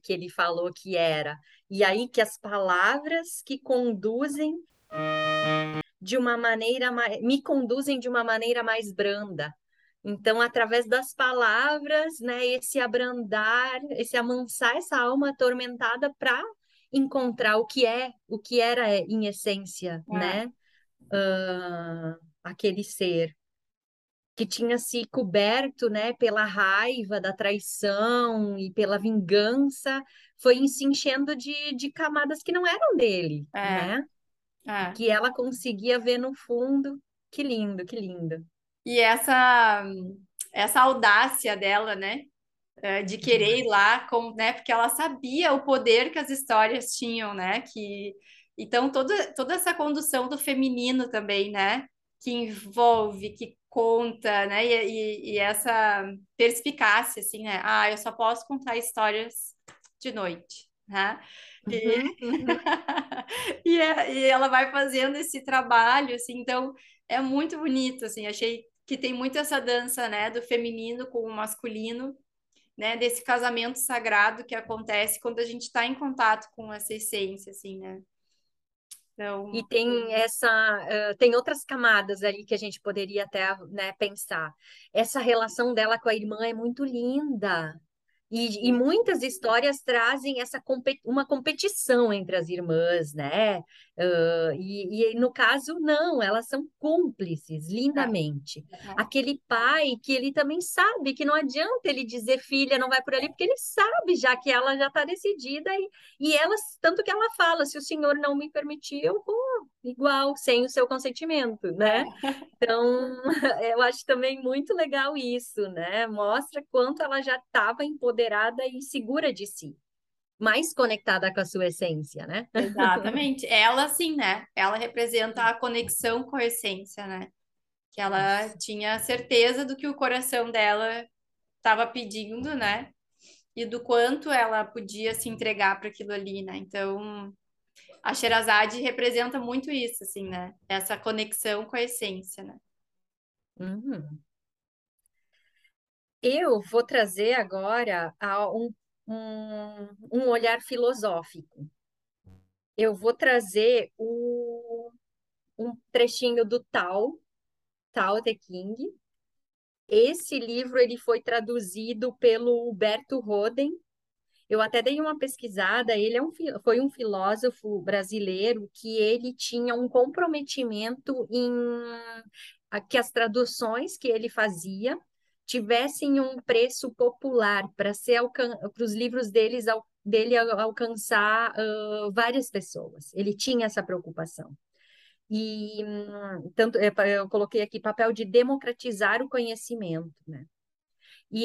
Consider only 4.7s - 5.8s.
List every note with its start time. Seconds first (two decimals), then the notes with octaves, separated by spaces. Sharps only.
4.93 D#3 D#5
5.43 D#3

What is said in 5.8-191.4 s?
de uma maneira mais, me conduzem de uma maneira mais branda. Então, através das palavras, né, esse abrandar, esse amansar essa alma atormentada para encontrar o que é, o que era em essência, É, né, uh, aquele ser que tinha se coberto, né, pela raiva da traição e pela vingança, foi se enchendo de, de camadas que não eram dele, é, né, é. que ela conseguia ver no fundo. Que lindo, que lindo. E essa essa audácia dela, né? é, de querer ir lá, com, né? Porque ela sabia o poder que as histórias tinham, né? Que então toda toda essa condução do feminino também, né? Que envolve, que conta, né? E, e, e essa perspicácia, assim, né? Ah, eu só posso contar histórias de noite, né? E, Uhum, e, é- e ela vai fazendo esse trabalho, assim, então é muito bonito, assim, achei que tem muito essa dança, né, do feminino com o masculino, né, desse casamento sagrado que acontece quando a gente está em contato com essa essência, assim, né? E Então, tem essa, eh, tem outras camadas ali que a gente poderia até, né, pensar. Essa relação dela com a irmã é muito linda. E, e muitas histórias trazem essa uma competição entre as irmãs, né? Uh, e, e, no caso, não, elas são cúmplices, lindamente. Aquele pai que ele também sabe que não adianta ele dizer, filha, não vai por ali, porque ele sabe já que ela já está decidida, e, e elas, tanto que ela fala, se o senhor não me permitir, eu vou igual, sem o seu consentimento, né? Então, eu acho também muito legal isso, né? Mostra quanto ela já estava empoderada e segura de si, mais conectada com a sua essência, né? Exatamente. Ela, sim, né? Ela representa a conexão com a essência, né? Que ela tinha certeza do que o coração dela estava pedindo, né? E do quanto ela podia se entregar para aquilo ali, né? Então, a Sherazade representa muito isso, assim, né? Essa conexão com a essência, né? Uhum. Eu vou trazer agora um, um, um olhar filosófico. Eu vou trazer o, um trechinho do Tao, Tao Te King. Esse livro ele foi traduzido pelo Huberto Roden, eu até dei uma pesquisada, ele é um, foi um filósofo brasileiro que ele tinha um comprometimento em que as traduções que ele fazia tivessem um preço popular para ser para os livros deles dele alcançar uh, várias pessoas. Ele tinha essa preocupação. E tanto eu coloquei aqui papel de democratizar o conhecimento, né? E